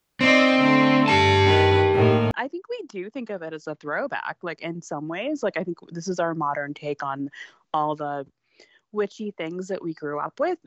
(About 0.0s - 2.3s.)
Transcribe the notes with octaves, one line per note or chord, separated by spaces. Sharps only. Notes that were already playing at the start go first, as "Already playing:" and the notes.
C4 D#4 D5 D#5
D3 A3
G4 A5
D#3 B4
A2 D#3 A#3